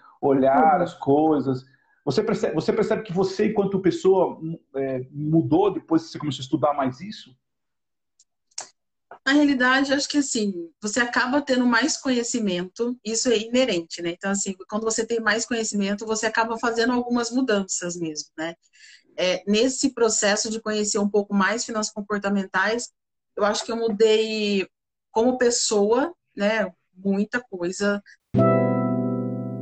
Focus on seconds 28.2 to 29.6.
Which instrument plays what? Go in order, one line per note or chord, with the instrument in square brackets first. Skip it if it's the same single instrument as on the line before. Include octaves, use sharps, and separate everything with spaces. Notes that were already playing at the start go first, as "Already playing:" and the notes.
[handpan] B2 G3 B3 C4 E4 E5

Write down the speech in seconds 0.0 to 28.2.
olhar uhum. as coisas. Você percebe, você percebe que você, enquanto pessoa, é, mudou depois que você começou a estudar mais isso? Na realidade, acho que assim, você acaba tendo mais conhecimento, isso é inerente, né? Então, assim, quando você tem mais conhecimento, você acaba fazendo algumas mudanças mesmo, né? É, nesse processo de conhecer um pouco mais finanças comportamentais, eu acho que eu mudei como pessoa, né? Muita coisa.